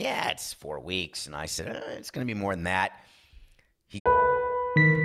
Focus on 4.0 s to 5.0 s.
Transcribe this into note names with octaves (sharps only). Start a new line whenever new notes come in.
B4
D#3 B6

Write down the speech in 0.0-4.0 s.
yeah, it's four weeks. And I said, eh, it's going to be more than that. He